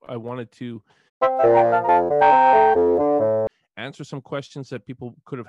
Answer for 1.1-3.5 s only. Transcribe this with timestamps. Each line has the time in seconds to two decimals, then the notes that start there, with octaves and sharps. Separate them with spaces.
1.21 C4 C5 E5
1.38 E5 G5
1.43 A#2
1.55 G5 A#5
1.65 F3
1.71 F5 A5
1.83 A#5
1.87 F2 F5 A5
2.09 D3
2.20 G5 A#5
2.31 C4
2.53 A3
2.76 F2
2.98 D3
3.19 A2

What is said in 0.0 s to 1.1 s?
i wanted to